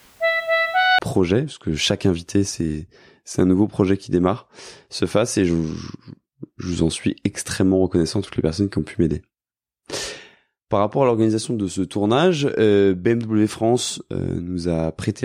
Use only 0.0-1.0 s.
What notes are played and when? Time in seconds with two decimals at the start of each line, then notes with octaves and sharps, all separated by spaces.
0.21 E5
0.47 E5
0.73 F#5